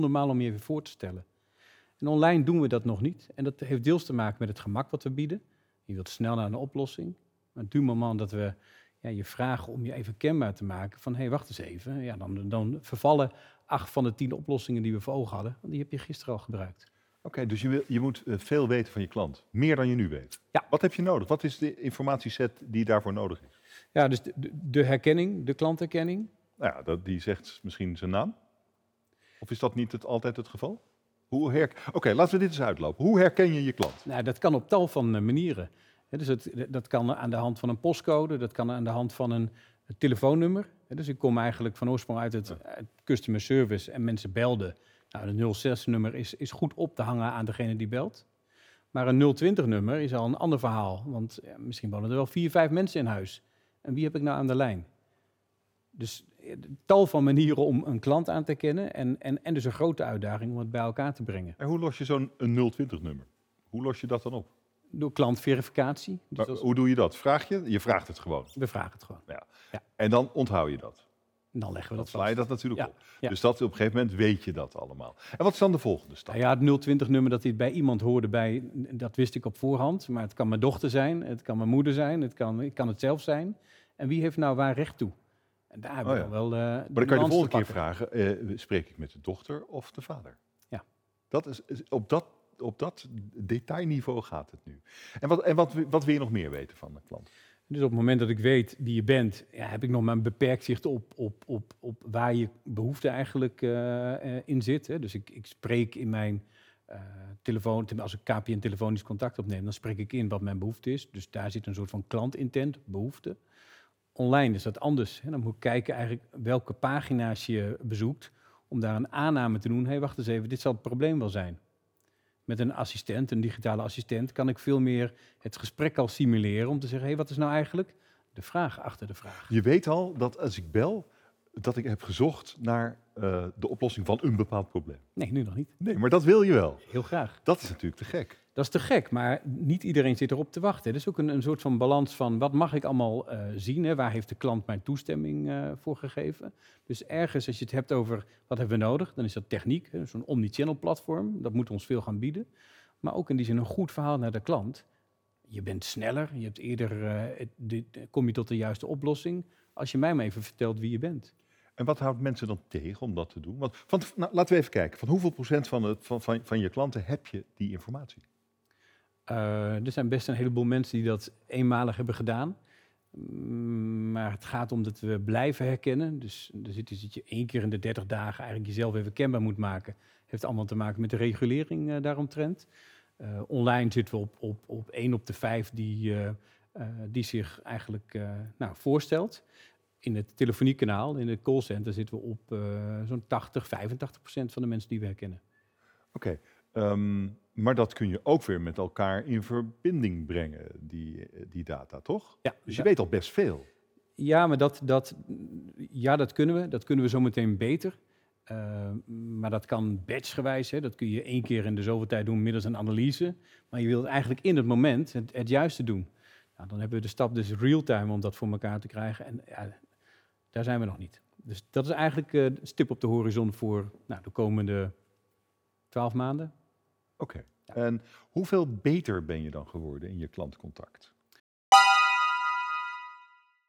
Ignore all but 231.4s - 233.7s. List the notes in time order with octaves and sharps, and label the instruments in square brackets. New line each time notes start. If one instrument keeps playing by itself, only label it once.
[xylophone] G5 [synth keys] B5 D#6 F6